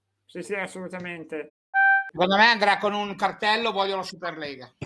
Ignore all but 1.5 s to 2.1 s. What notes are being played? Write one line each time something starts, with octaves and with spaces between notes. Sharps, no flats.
G5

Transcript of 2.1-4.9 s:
Secondo me andrà con un cartello, voglio la Superlega.